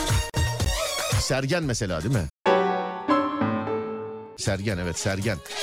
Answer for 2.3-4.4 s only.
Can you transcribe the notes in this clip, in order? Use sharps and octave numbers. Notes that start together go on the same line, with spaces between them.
F#3 G4 B4 C#5 A5
D4 C#5 C6 E6
A2
A4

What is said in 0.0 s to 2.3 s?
Sergen mesela değil mi?